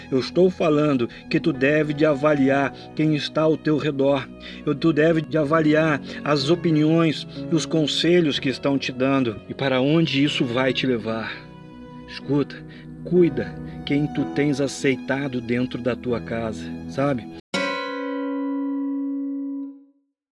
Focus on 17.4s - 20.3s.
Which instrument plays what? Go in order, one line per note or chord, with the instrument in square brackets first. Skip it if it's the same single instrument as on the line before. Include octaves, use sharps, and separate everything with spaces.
[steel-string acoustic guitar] C#4 B4 C5